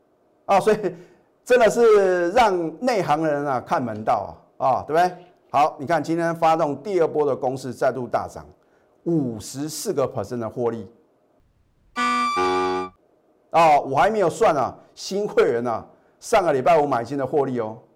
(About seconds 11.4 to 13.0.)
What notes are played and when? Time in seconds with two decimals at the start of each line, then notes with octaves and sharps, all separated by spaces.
11.97 B3 D6
12.37 F#2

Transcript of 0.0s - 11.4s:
啊？所以真的是让内行人啊看门道啊啊，对不对？好，你看今天发动第二波的攻势再度大涨，五十四个 percent 的获利